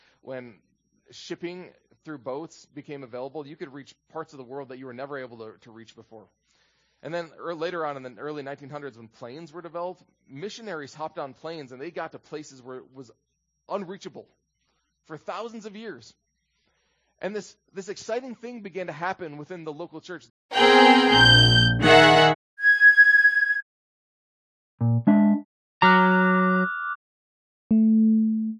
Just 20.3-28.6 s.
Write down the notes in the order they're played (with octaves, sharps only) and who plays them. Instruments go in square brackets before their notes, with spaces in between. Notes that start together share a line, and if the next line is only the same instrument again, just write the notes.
[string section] B3 C4 G#4 A#4 G5
A#1 G6
D#3 G#4 E5 F#5
[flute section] G#6
[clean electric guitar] A#2
G#3 D4 E5
[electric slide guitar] F#3 A#5 [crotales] D6 F6 F#6
[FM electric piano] A3